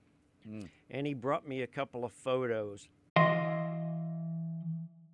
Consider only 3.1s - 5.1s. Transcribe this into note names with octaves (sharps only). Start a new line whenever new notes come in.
E3 D#5 F5 C6